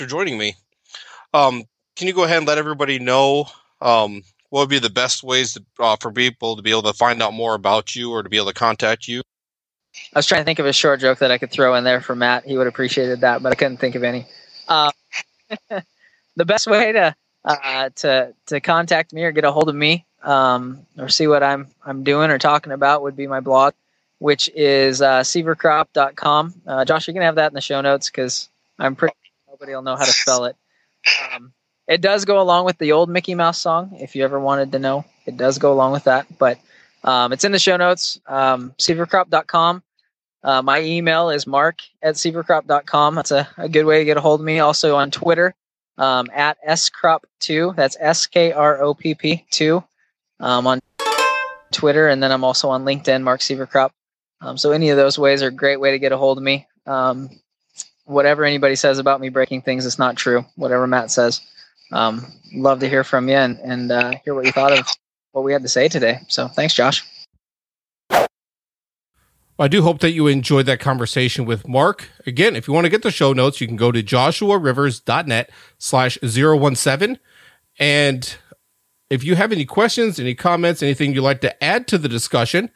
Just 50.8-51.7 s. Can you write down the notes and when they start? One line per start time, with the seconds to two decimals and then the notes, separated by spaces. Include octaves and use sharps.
50.99 C#5
51.06 A4
51.12 D5
51.18 C5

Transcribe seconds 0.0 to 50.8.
joining me. Um, can you go ahead and let everybody know um, what would be the best ways to, uh, for people to be able to find out more about you or to be able to contact you? I was trying to think of a short joke that I could throw in there for Matt. He would have appreciated that, but I couldn't think of any. Uh, the best way to uh, to to contact me or get a hold of me um, or see what I'm I'm doing or talking about would be my blog, which is uh, sieverkropp.com. Uh, Josh, you're gonna have that in the show notes because I'm pretty nobody will know how to spell it. Um, it does go along with the old Mickey Mouse song. If you ever wanted to know, it does go along with that. But um, it's in the show notes. Um, sieverkropp.com. Uh, my email is mark at sieverkropp.com. That's a, a good way to get a hold of me. Also on Twitter um, at skropp2. That's S K R O P P 2 um, on